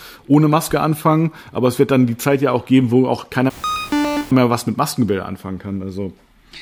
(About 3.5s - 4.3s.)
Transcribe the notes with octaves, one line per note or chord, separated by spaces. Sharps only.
D#6
D4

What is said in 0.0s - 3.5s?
ohne Maske anfangen, aber es wird dann die Zeit ja auch geben, wo auch keiner